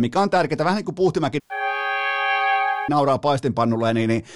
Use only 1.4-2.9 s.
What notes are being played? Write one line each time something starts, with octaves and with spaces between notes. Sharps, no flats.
G#4 C#5 G5 G#5